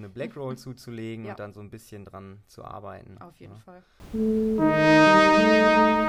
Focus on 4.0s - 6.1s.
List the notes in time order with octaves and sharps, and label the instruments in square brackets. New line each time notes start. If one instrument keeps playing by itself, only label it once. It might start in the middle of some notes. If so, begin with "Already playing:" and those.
[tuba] A3
[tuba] D#3 [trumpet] D#4
[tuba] G3
A3
A3